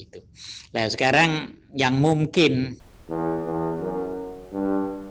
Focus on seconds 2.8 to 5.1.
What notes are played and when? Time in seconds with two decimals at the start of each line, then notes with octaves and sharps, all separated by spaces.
3.09 E2
3.44 E2
3.80 F#2
4.52 G2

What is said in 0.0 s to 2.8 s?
itu. Nah sekarang yang mungkin